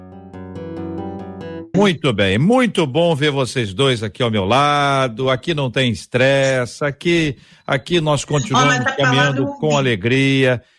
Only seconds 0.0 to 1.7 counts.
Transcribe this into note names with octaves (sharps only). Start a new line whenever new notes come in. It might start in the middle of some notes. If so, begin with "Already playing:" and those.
Already playing: F#2
G3
F#2
E3
F#2
G3
F#2
E3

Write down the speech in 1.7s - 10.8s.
Muito bem, muito bom ver vocês dois aqui ao meu lado. Aqui não tem estresse, aqui, aqui nós continuamos oh, caminhando com alegria